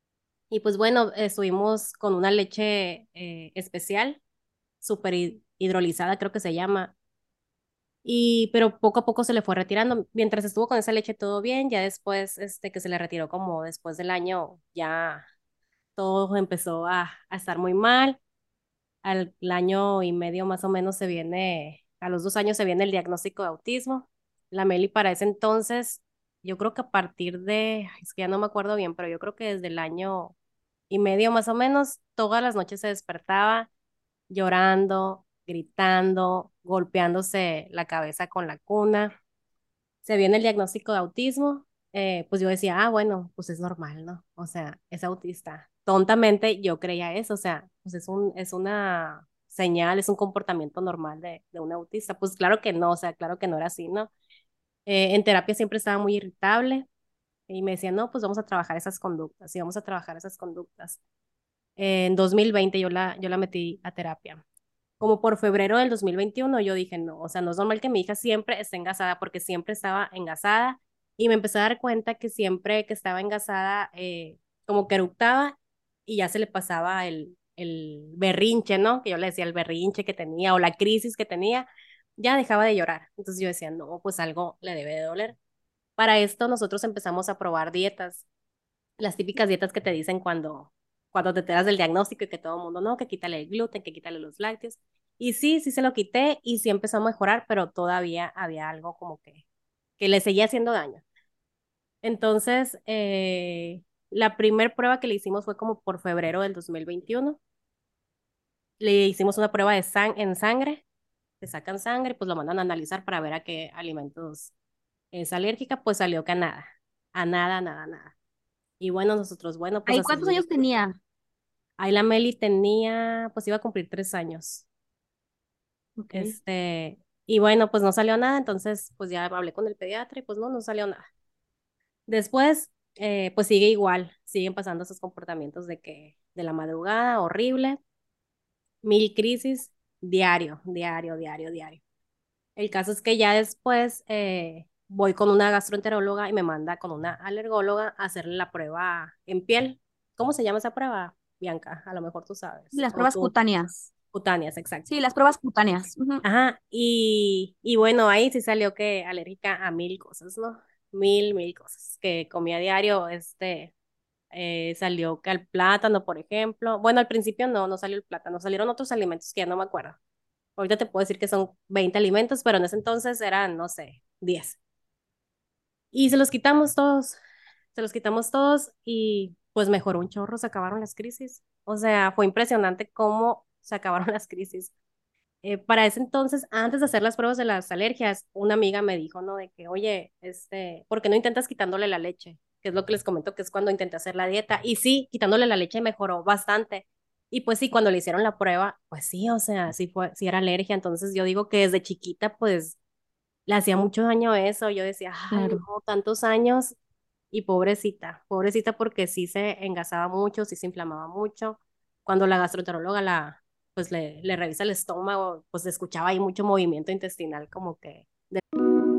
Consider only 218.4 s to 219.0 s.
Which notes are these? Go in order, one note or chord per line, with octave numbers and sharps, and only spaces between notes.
B3 D#4 F#4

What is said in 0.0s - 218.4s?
Y pues bueno, estuvimos con una leche eh, especial, súper hidrolizada, creo que se llama. Y, pero poco a poco se le fue retirando. Mientras estuvo con esa leche todo bien, ya después este, que se le retiró como después del año, ya todo empezó a, a estar muy mal. Al año y medio más o menos se viene, a los dos años se viene el diagnóstico de autismo. La Meli para ese entonces, yo creo que a partir de, es que ya no me acuerdo bien, pero yo creo que desde el año y medio más o menos, todas las noches se despertaba llorando, gritando, golpeándose la cabeza con la cuna. Se viene el diagnóstico de autismo, eh, pues yo decía, ah, bueno, pues es normal, ¿no? O sea, es autista. Tontamente yo creía eso, o sea, pues es, un, es una señal, es un comportamiento normal de, de un autista. Pues claro que no, o sea, claro que no era así, ¿no? Eh, en terapia siempre estaba muy irritable y me decían, no, pues vamos a trabajar esas conductas y vamos a trabajar esas conductas. en 2020 yo la, yo la metí a terapia como por febrero del 2021, yo dije, no, o sea, no es normal que mi hija siempre esté engasada porque siempre estaba engasada y me empecé a dar cuenta que siempre que estaba engasada, eh, como que eructaba y ya se le pasaba el, el berrinche, ¿no? Que yo le decía el berrinche que tenía o la crisis que tenía, ya dejaba de llorar. Entonces yo decía, no, pues algo le debe de doler. Para esto nosotros empezamos a probar dietas, las típicas dietas que te dicen cuando cuando te enteras del diagnóstico y que todo el mundo, no, que quítale el gluten, que quítale los lácteos. Y sí, sí se lo quité y sí empezó a mejorar, pero todavía había algo como que, que le seguía haciendo daño. Entonces, eh, la primera prueba que le hicimos fue como por febrero del 2021. Le hicimos una prueba de sang en sangre, te sacan sangre, pues lo mandan a analizar para ver a qué alimentos es alérgica, pues salió que a nada, a nada, nada, nada. Y bueno, nosotros, bueno, pues... ¿Cuántos años tenía? Ahí la Meli tenía, pues iba a cumplir tres años. Ok. Este, y bueno, pues no salió nada, entonces pues ya hablé con el pediatra y pues no, no salió nada. Después, eh, pues sigue igual, siguen pasando esos comportamientos de que, de la madrugada, horrible, mil crisis, diario, diario, diario, diario. El caso es que ya después eh, voy con una gastroenteróloga y me manda con una alergóloga a hacerle la prueba en piel. ¿Cómo se llama esa prueba, Bianca? A lo mejor tú sabes. Las pruebas tú- cutáneas. Cutáneas, exacto. Sí, las pruebas cutáneas. Ujú. Ajá, y, y bueno, ahí sí salió que alérgica a mil cosas, ¿no? Mil, mil cosas que comía a diario, este, eh, salió que al plátano, por ejemplo. Bueno, al principio no, no salió el plátano, salieron otros alimentos que ya no me acuerdo. Ahorita te puedo decir que son 20 alimentos, pero en ese entonces eran, no sé, 10. Y se los quitamos todos, se los quitamos todos y pues mejoró un chorro, se acabaron las crisis. O sea, fue impresionante cómo se acabaron las crisis. Eh, para ese entonces, antes de hacer las pruebas de las alergias, una amiga me dijo, ¿no? De que, oye, este, ¿por qué no intentas quitándole la leche? Que es lo que les comento que es cuando intenté hacer la dieta. Y sí, quitándole la leche mejoró bastante. Y pues sí, cuando le hicieron la prueba, pues sí, o sea, sí fue, sí era alergia. Entonces yo digo que desde chiquita, pues, le hacía mucho daño eso. Yo decía, ay, Claro. no, tantos años. Y pobrecita, pobrecita porque sí se engasaba mucho, sí se inflamaba mucho. Cuando la gastroenteróloga la, pues le, le revisa el estómago, pues escuchaba ahí mucho movimiento intestinal como que de